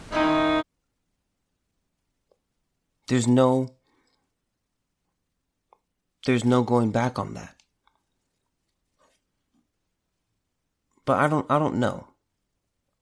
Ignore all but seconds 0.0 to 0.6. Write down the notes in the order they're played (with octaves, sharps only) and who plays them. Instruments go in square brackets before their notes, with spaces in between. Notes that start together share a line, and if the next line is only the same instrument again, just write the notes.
[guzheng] D#3 G#3 C#4 E4 [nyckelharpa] D#4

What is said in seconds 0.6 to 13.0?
There's no, there's no going back on that. But I don't, I don't know.